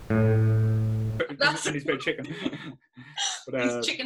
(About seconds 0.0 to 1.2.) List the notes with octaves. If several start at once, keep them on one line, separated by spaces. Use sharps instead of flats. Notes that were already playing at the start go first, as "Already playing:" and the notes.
A2